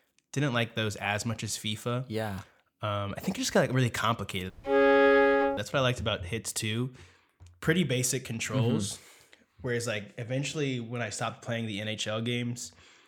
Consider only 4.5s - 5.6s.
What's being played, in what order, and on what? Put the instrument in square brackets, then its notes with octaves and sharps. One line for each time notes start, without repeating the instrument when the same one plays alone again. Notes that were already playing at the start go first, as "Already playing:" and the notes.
[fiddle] C#4 [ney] G#4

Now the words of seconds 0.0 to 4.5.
didn't like those as much as FIFA. Yeah. Um, I think it just got like, really complicated.